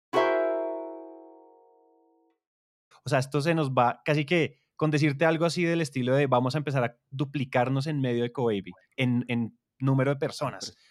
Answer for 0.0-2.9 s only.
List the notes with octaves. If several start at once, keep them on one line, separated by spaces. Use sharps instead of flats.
E4 F#4 G#4 A#4 C5 E5